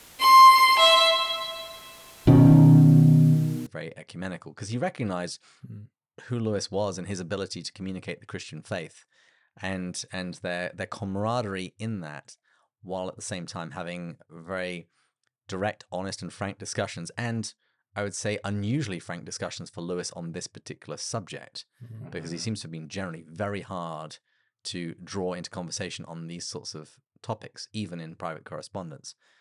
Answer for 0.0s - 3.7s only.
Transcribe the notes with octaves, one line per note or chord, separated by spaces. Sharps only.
C6
E5
B2 D#3 C#4